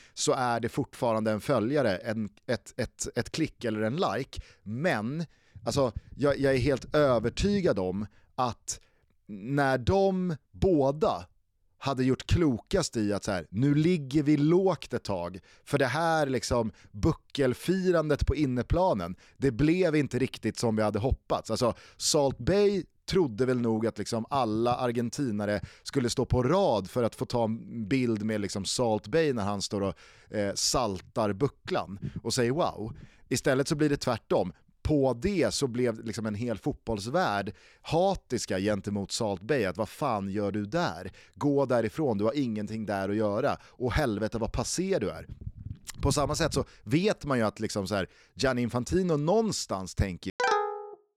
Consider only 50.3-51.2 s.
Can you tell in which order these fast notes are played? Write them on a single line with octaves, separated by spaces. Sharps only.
B4 G5 A4 G#4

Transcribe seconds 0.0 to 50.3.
så är det fortfarande en följare, en, ett, ett, ett klick eller en like. Men alltså, jag, jag är helt övertygad om att när de båda hade gjort klokast i att så här, nu ligger vi lågt ett tag, för det här liksom buckelfirandet på inneplanen, det blev inte riktigt som vi hade hoppats. Alltså Salt Bay trodde väl nog att liksom alla argentinare skulle stå på rad för att få ta en bild med liksom Salt Bay när han står och eh, saltar bucklan och säger wow. Istället så blir det tvärtom på det så blev liksom en hel fotbollsvärld hatiska gentemot Salt Bay, att vad fan gör du där? Gå därifrån, du har ingenting där att göra. Och helvete vad passé du är. På samma sätt så vet man ju att liksom så här, Gianni Infantino någonstans tänker